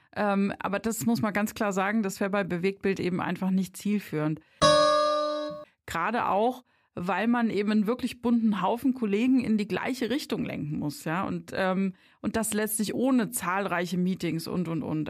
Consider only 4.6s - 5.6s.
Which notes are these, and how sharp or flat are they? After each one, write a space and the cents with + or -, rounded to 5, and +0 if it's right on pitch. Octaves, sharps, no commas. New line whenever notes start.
D4 +35 C#5 +0